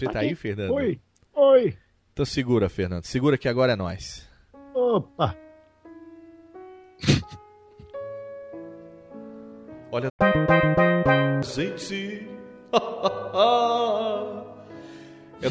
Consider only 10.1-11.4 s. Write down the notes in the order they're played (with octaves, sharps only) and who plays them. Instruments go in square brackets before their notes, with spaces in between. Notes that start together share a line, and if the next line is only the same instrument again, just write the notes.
[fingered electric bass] G3 [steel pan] C5 D#5 G5
[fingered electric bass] D#3
[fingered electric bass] E3 [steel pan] C5 D#5 G5
[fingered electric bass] D#3
[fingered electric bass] F3 [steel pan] C5 D#5 G5
[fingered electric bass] C#3 [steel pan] C5 D#5 G5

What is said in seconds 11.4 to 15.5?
gente. é